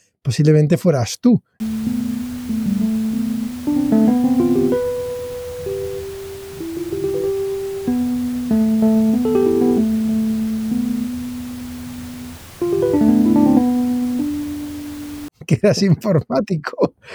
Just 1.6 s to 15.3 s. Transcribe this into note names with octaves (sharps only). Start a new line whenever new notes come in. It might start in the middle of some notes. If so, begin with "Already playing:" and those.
Already playing: A3
B3
A3
G3
A3
B3
D4
C4
A3
B3
C4
F4
G4
B4
G4
E4
F4
G4
G4
B4
G4
B3
A3
A3
B3
A4
G4
E4
B3
A3
A3
B3
F4
G4
B4
D4
A3
B3
E4
D4
C4
B3
D4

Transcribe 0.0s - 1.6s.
posiblemente fueras tú,